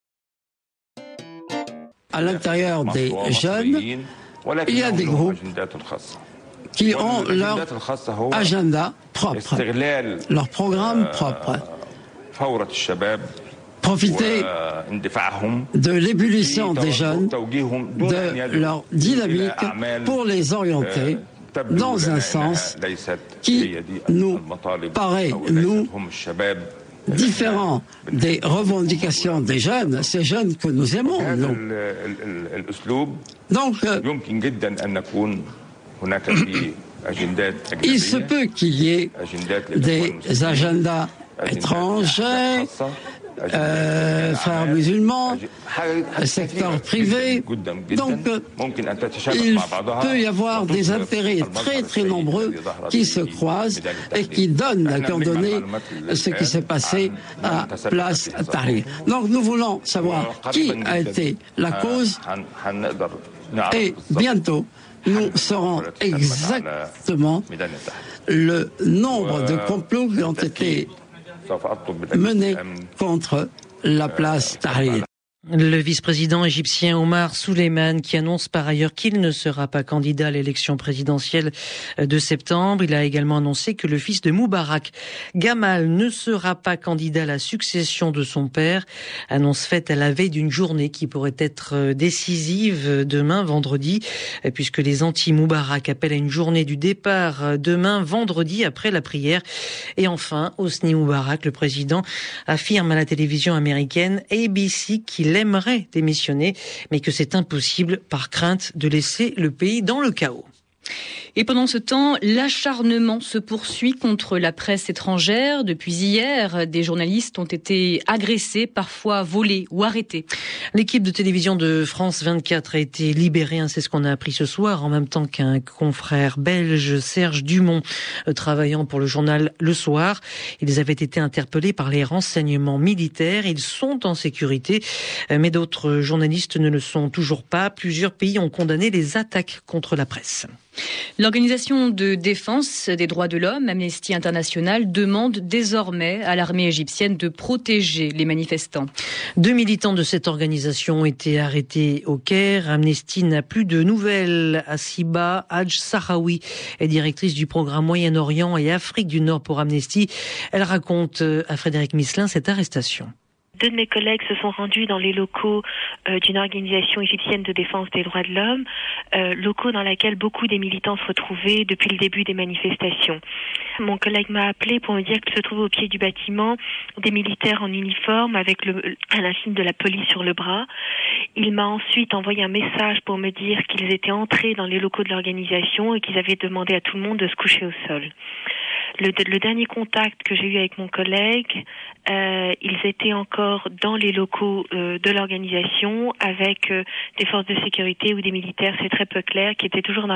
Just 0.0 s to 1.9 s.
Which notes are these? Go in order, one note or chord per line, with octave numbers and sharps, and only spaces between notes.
C4 D4
E3
C4 D4 A#4 F5 A5 A#5
D#2